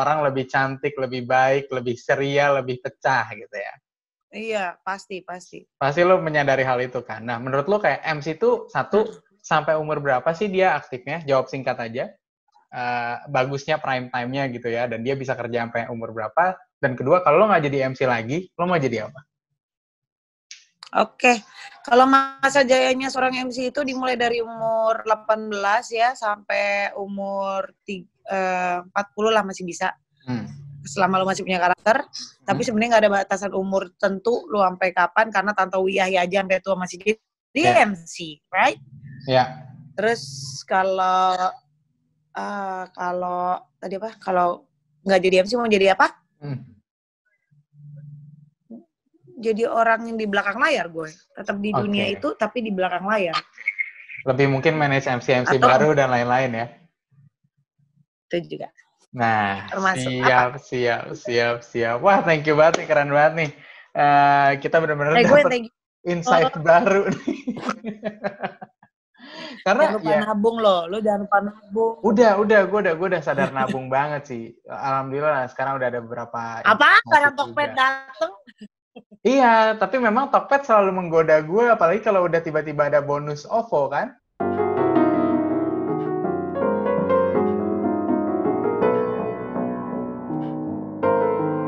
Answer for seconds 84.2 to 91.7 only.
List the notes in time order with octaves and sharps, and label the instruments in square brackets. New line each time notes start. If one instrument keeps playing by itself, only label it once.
[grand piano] G1 F4 G4
F#4 G#4
C3 E4 F#4
D#4 F4
G1 E4
D#4
C3 E4
E4 F#4
D#3 F#4 G#4
F#4 G#4
F#2 F4 G4
C#5
G#3 A#4 C5
B4 C#5
F#2
A#4 C5
G#2 F#4 G#4
E4 F#4
G#3
D#4 F4
G#3 D#4 F4
E4 F#4
A#1 F#4 G#4
G#4 A#4
B1 A4 B4
B1
B1
B1
D#3
G#1
G#1 A#4 C5
A4 B4
D#3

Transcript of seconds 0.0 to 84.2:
orang lebih cantik lebih baik lebih ceria lebih pecah gitu ya Iya, pasti, pasti. pasti lo menyadari hal itu kan nah menurut lo kayak MC itu satu sampai umur berapa sih dia aktifnya jawab singkat aja Eh, bagusnya prime time-nya gitu ya dan dia bisa kerja sampai umur berapa dan kedua kalau lo nggak jadi MC lagi lo mau jadi apa Oke, kalau masa jayanya seorang MC itu dimulai dari umur 18 ya sampai umur ti- eh, 40 lah masih bisa. Hmm. Selama lo masih punya karakter, tapi sebenarnya nggak ada batasan umur tentu lo sampai kapan karena Tante Wiyah aja sampai tua masih jadi Ya. MC, right? ya Terus kalau eh, kalau tadi apa? Kalau nggak jadi MC mau jadi apa? Hmm. Jadi orang yang di belakang layar gue. Tetap di dunia Oke. itu tapi di belakang layar. lebih mungkin manage MC-MC Atau- baru dan lain-lain ya. Itu juga. Nah, Termasuk siap, siap, siap, siap. Wah, thank you banget nih, keren banget nih. Eh, kita benar-benar Eh, gue dapat insight baru nih. Karena Jangan lupa ya, nabung loh, lo jangan lupa nabung. udah, udah, gue udah, gue udah sadar nabung banget sih. Alhamdulillah, sekarang udah ada beberapa. Apa? Karena. Tokped dateng? Iya, tapi memang Tokped selalu menggoda gue, apalagi kalau udah tiba-tiba ada bonus OVO kan.